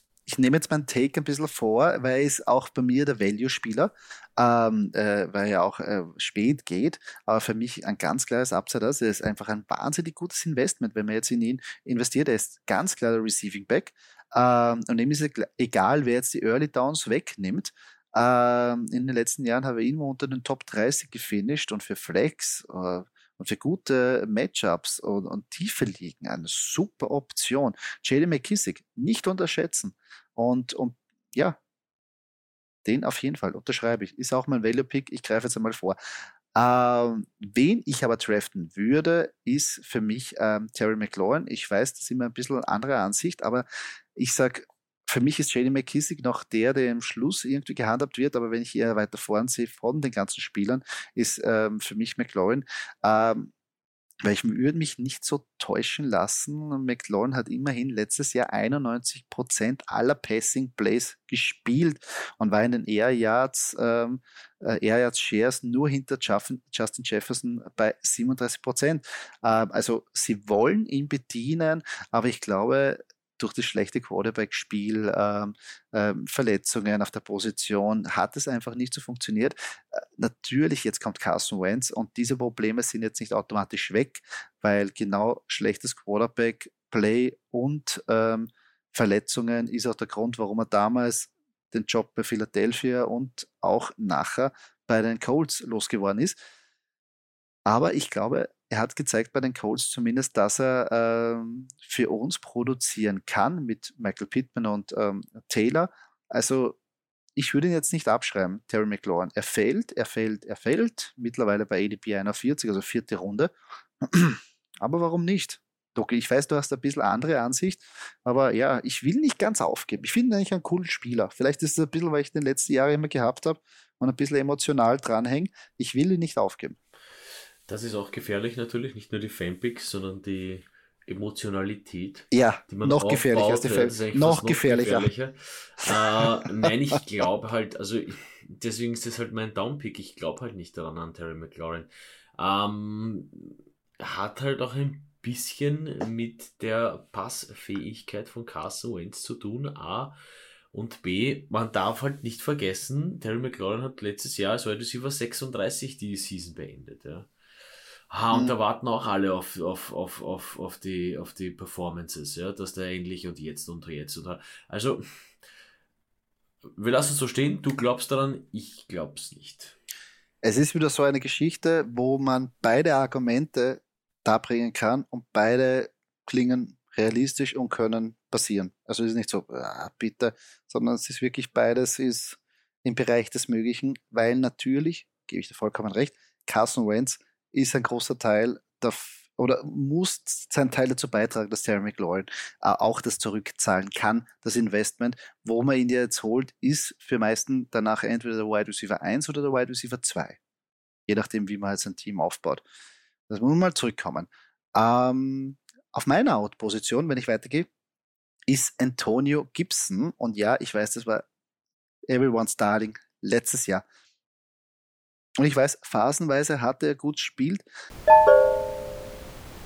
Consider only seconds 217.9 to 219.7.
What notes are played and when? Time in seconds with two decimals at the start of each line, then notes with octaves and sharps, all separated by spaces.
218.08 D#5 A5
218.27 G#4 C5 D5